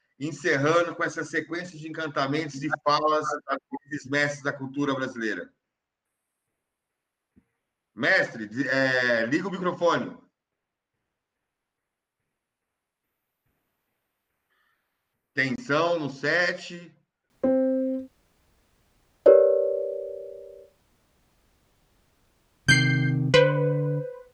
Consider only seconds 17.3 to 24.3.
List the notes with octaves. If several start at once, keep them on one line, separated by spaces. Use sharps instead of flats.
C4
G4 A#4 B4 C#5 D5
C3 D#3 G6 C7
D3 B4 C5